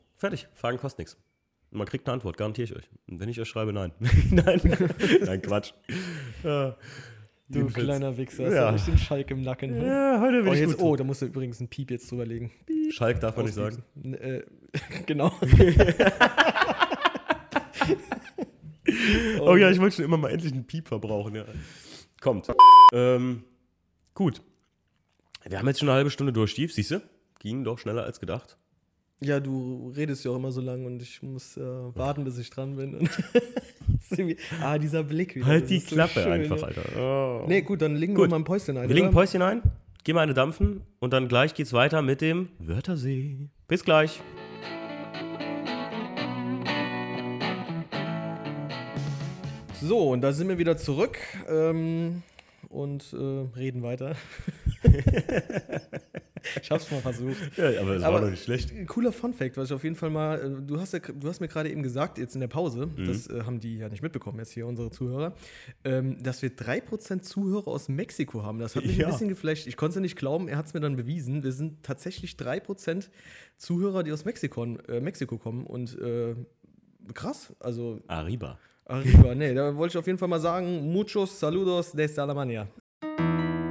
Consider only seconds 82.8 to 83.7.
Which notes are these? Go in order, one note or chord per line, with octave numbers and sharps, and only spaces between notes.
D#4
E2
B5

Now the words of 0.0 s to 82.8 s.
Fertig, Fragen kostet nichts. Man kriegt eine Antwort, garantiere ich euch. Und wenn ich euch schreibe, nein. nein, nein, Quatsch. Ja, Du jedenfalls- kleiner Wichser, hast Ja. ja. echt den Schalk im Nacken. ne? Ja, heute bin Oh, ich jetzt, gut. oh, da musst du übrigens einen Piep jetzt drüberlegen. Schalk darf man nicht sagen. Äh, genau. Oh ja, ich wollte schon immer mal endlich einen Piep verbrauchen. Ja. Kommt. Ähm, gut. Wir haben jetzt schon eine halbe Stunde durch, Stief, siehst du? Ging doch schneller als gedacht. Ja, du redest ja auch immer so lang und ich muss äh, warten, bis ich dran bin. Ah, dieser Blick wieder. Halt die so Klappe schön, einfach. Alter. Oh. Nee, gut, dann legen Gut. wir mal ein Päuschen ein. Wir legen ein? Päuschen ein, gehen mal eine dampfen und dann gleich geht's weiter mit dem Wörtersee. Bis gleich. So, und da sind wir wieder zurück ähm, und äh, reden weiter. ich hab's mal versucht. Ja, aber es war doch nicht schlecht. Ein cooler Funfact, was ich auf jeden Fall mal, äh, du hast, ja, du hast mir gerade eben gesagt, jetzt in der Pause, Mhm. das äh, haben die ja nicht mitbekommen, jetzt hier unsere Zuhörer, ähm, dass wir 3% Zuhörer aus Mexiko haben. Das hat mich Ja. ein bisschen geflasht. Ich konnte es ja nicht glauben, er hat es mir dann bewiesen. Wir sind tatsächlich 3% Zuhörer, die aus Mexiko, äh, Mexiko kommen und äh, krass, also Arriba. Arriba, nee, da wollte ich auf jeden Fall mal sagen, muchos saludos desde Alemania.